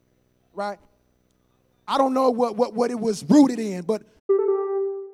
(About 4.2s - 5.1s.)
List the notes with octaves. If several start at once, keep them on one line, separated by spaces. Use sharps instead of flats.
G4
A4
G4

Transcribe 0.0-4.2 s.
right? I don't know what, what, what it was rooted in, but